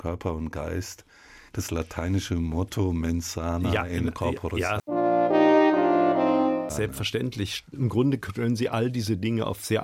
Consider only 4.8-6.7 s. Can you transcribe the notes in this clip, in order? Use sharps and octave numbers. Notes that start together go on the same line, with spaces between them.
A#2 F3 D4 F4
D#4 G4
A2 F3 D4 F4
C4 D#4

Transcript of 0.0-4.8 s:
Körper und Geist das lateinische Motto mens sana ja, in corpore Ja,